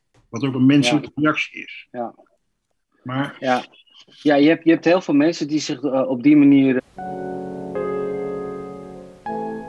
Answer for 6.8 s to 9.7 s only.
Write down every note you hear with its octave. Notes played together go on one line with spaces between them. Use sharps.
D2 C#3 F#3 F#5
G#4 C5
C3 E3 A3 G#5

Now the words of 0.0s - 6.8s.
Wat ook een menselijke reactie is. Ja. Maar Ja, ja je, hebt, je hebt heel veel mensen die zich eh, op die manier